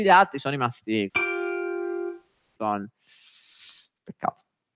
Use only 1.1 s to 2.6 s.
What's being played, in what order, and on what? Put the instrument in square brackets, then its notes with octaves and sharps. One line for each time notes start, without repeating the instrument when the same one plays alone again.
[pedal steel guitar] F4 G4 D6